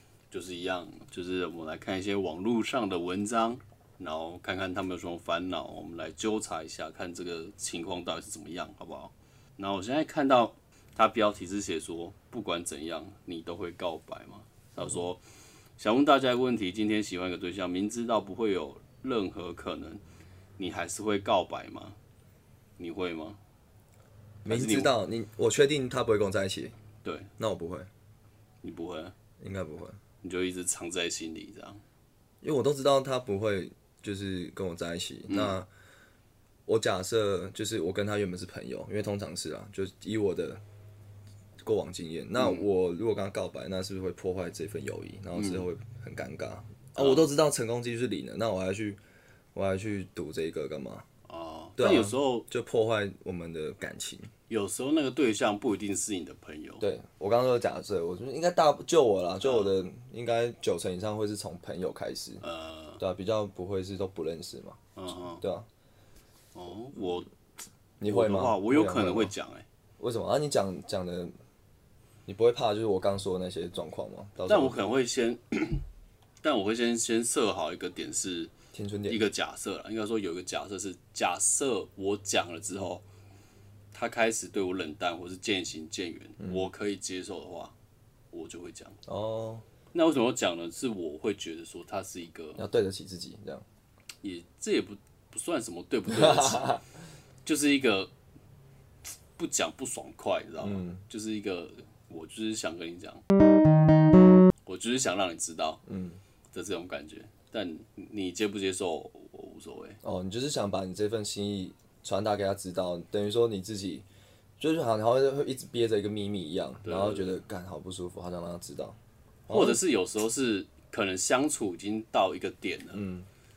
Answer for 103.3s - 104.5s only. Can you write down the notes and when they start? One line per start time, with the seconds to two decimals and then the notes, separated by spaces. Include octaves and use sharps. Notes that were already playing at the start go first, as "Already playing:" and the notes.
Already playing: G3
103.40 D#4
103.65 D#3
103.89 D#4
104.13 F#3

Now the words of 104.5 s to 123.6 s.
我就是想让你知道，嗯的这种感觉。但你接不接受我无所谓，哦，你就是想把你这份心意传达给他知道，等于说你自己就是好像会会一直憋着一个秘密一样，然后觉得干好不舒服，好想让他知道。或者是有时候是可能相处已经到一个点了，嗯，